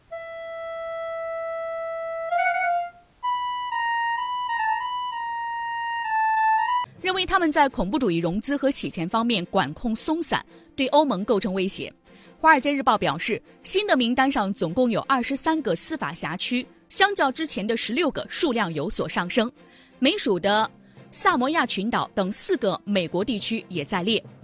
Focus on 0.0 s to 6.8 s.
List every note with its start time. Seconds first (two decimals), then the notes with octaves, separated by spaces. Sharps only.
0.12 E5
2.31 F5
2.38 F#5
2.46 F5
2.54 F#5
2.63 F5
3.24 B5
3.72 A#5
4.17 B5
4.49 A#5
4.59 A5
4.68 A#5
4.80 B5
5.12 A#5
6.04 A5
6.37 A5
6.58 A#5
6.68 B5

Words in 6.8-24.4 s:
认为他们在恐怖主义融资和洗钱方面管控松散，对欧盟构成威胁。《华尔街日报》表示，新的名单上总共有二十三个司法辖区，相较之前的十六个，数量有所上升。美属的萨摩亚群岛等四个美国地区也在列。